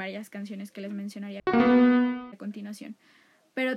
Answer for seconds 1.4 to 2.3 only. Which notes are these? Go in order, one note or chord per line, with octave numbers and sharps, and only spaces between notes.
F#4
A#3
B3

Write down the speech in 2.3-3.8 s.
a continuación. Pero